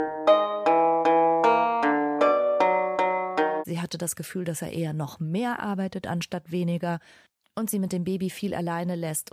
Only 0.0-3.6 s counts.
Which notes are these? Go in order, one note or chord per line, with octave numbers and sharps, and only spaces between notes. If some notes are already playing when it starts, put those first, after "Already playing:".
Already playing: D#3
G#3 D#5
E3
E3
A#3
D3
B2 D5
F#3
F#3
D#3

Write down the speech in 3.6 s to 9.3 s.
Sie hatte das Gefühl, dass er eher noch mehr arbeitet anstatt weniger und sie mit dem Baby viel alleine lässt.